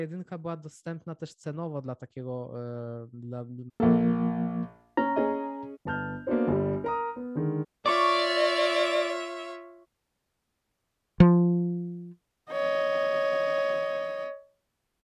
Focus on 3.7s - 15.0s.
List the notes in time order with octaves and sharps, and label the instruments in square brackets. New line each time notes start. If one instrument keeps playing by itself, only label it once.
[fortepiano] A#1 A4 [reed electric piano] F3 A#3
[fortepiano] C#4 [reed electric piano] A#5
[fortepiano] C#4 G#4 D#5
[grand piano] G1 B3 A5 F6 G6
A#3 B3 D4 F#4 C5
G1 G3
A#4 A#5 D#6
B3
D3 D#3 G#3
[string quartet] F4 C#5 E5 [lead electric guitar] D5 [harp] C#6 D6
[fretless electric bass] F3
[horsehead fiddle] C#5 D#5